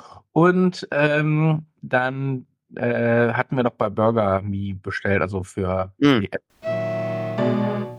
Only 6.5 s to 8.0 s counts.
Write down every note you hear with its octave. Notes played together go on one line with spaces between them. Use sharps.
A#2 D#3 F#3 E5
B2 G#3 D5